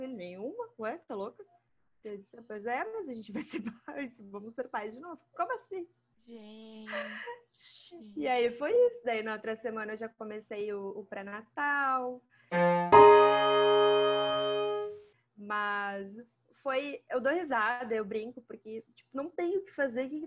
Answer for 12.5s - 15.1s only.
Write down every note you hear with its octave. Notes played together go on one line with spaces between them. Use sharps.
F3
C#3 G#4 D#5 A#5 C6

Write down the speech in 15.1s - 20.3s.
mas foi. Eu dou risada, eu brinco, porque tipo, não tenho o que fazer, o que, que